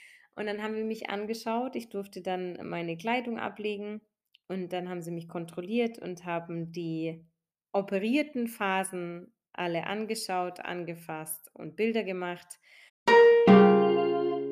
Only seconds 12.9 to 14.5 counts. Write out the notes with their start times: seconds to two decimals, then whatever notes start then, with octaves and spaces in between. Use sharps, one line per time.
13.08 A#4
13.47 C#3 G3 F4 G4